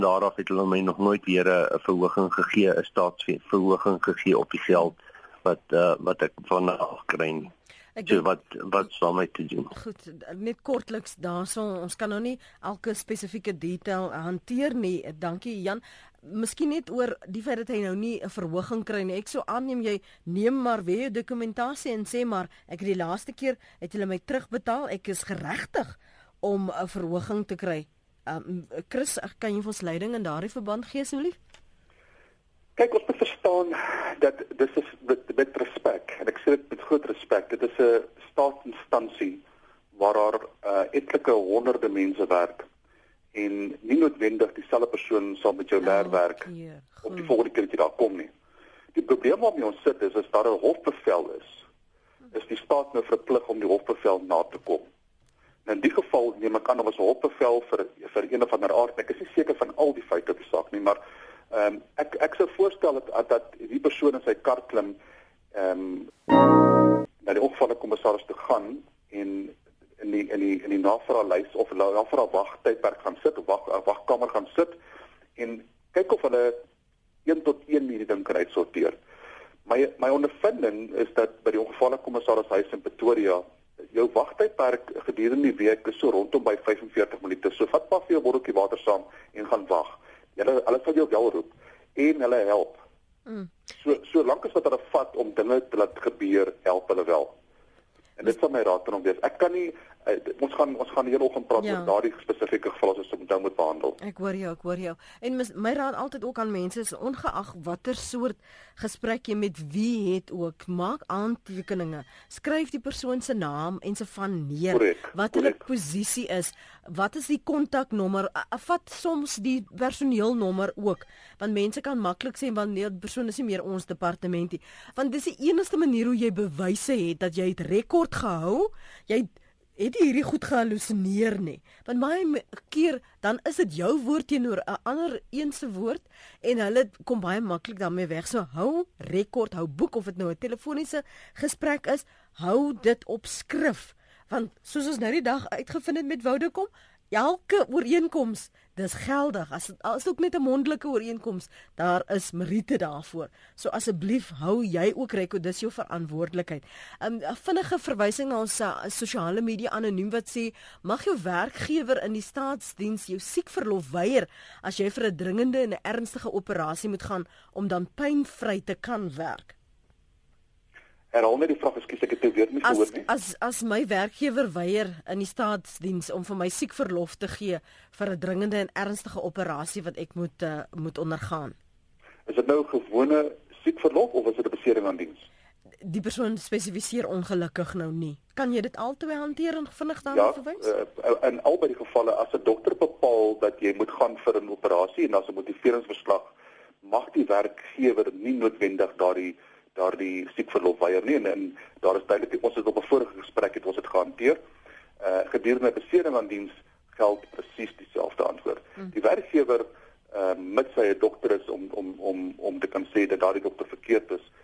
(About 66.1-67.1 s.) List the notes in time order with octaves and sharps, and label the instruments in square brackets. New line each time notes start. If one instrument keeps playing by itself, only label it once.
[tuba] B1 [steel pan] C#4 A#5 [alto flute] D#4